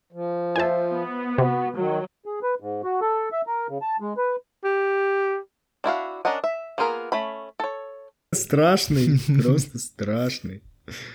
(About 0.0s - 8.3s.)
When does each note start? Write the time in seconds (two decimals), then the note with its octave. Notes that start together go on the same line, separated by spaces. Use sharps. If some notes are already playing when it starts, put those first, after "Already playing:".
0.12 F3
0.56 F4 C5 E5 G#5 A5
0.92 B3
1.38 C3 F#4
1.76 D#3 F#3
2.26 G#4
2.43 B4
2.60 G#2
2.84 F#4
3.01 A4
3.32 E5
3.47 A#4
3.68 C#3
3.82 A5
4.00 G#3
4.17 B4
4.64 G4
5.84 D4 E4 F#4 F5
6.25 C#4 D4 A#4 D#5 F#5
6.44 E5
6.78 A#3 B3 F4 G#4 A#4
7.12 A3 C#4 B5
7.60 A4 C#5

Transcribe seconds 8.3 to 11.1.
страшный. Просто страшный.